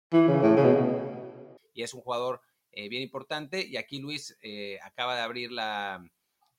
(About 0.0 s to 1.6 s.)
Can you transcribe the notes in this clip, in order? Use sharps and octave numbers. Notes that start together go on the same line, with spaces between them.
E3
C#3
A2
C#3
B2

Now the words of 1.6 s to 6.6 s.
y es un jugador bien importante y aquí Luis acaba de abrir la,